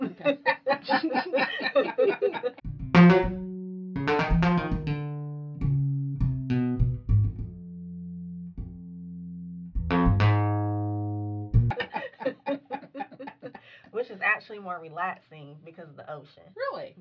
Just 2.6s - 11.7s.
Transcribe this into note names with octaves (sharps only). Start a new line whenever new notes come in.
D3
C3
F3
F#3
F#3
C#3
D3
D#3
E3
F3
D#3
D#3
D3
C#3
C3
B2
B2
G#2
F2
F2
F2
E2
F2
G2
G#2
A#2